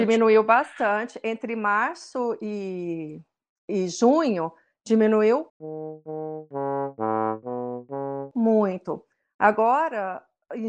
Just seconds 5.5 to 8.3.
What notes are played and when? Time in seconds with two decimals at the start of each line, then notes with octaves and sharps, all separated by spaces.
5.61 D#3
6.06 D#3
6.53 C#3
6.99 A2
7.45 B2
7.91 C#3